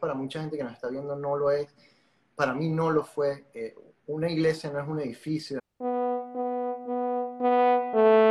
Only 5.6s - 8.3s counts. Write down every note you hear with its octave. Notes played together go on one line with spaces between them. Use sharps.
B3
B3
B3
B3
A3